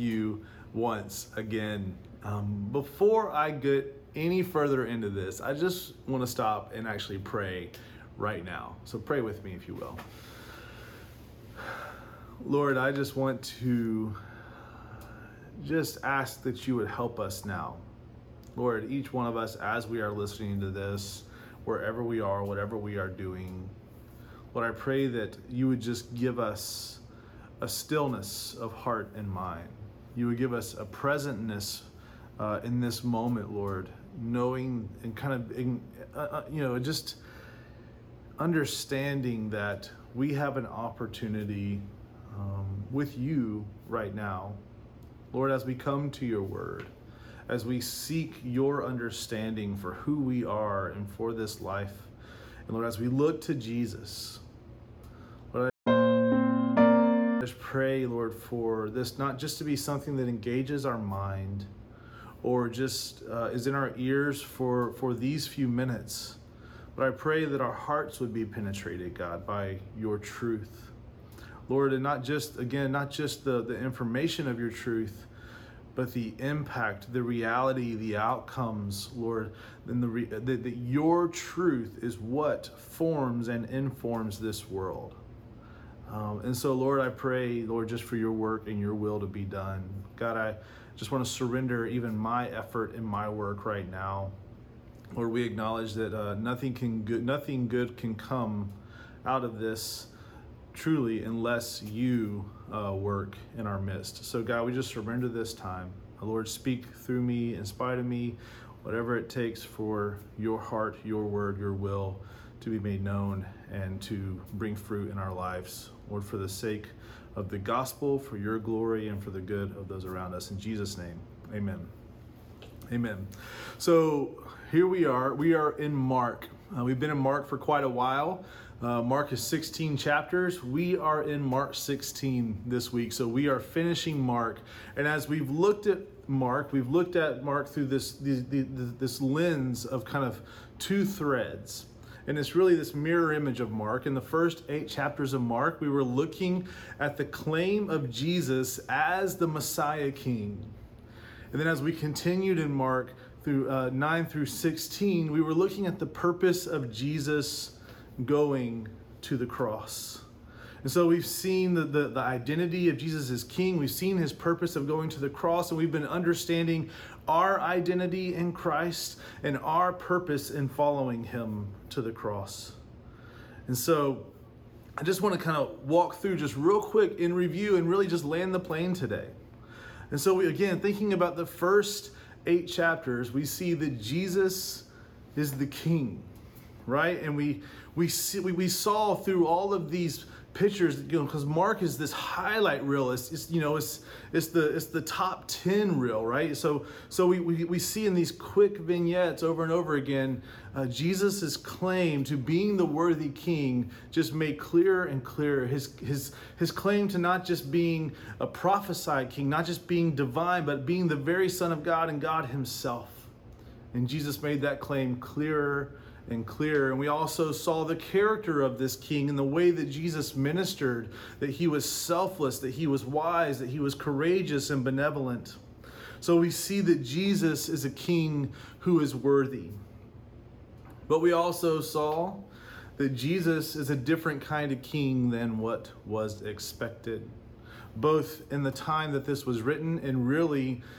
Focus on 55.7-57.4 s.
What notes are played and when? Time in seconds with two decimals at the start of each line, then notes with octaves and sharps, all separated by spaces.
55.86 A#2 C5
56.32 C4
56.77 A#3 D5